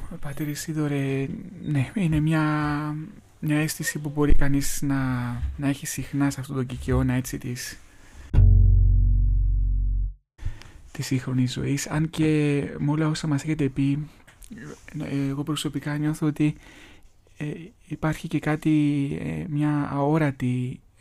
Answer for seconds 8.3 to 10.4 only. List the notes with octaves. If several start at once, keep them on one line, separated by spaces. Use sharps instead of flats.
F#1 A#2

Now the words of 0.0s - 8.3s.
Πατήρ Σίδωρε, ναι, είναι μια μια αίσθηση που μπορεί κανείς να, να έχει συχνά σε αυτόν τον κικαιώνα έτσι της,